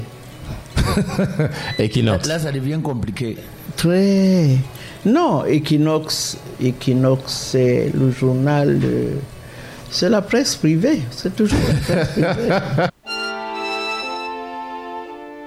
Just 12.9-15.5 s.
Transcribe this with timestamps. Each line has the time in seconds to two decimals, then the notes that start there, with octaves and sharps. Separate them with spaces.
13.07 A3 E4 G4 F6
13.58 E6
14.09 C4 F4 A4
15.11 D4 A4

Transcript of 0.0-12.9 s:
Equinox. Là, ça devient compliqué. Très. Non, Equinox, Equinox c'est le journal de. C'est la presse privée, c'est toujours la presse privée.